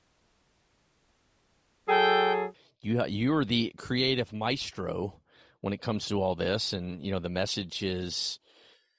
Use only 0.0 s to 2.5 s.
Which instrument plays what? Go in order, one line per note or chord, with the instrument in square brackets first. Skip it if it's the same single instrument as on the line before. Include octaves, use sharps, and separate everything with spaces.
[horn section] F#3 G#4 A4 [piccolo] G5